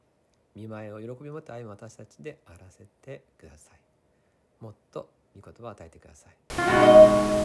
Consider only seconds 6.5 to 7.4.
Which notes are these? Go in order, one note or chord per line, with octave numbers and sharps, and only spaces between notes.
F4
B2 G#3 D#4 F#4
D#5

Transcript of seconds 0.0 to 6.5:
見舞いを喜び持って歩む私たちであらせてください。もっと御言葉を与えてください。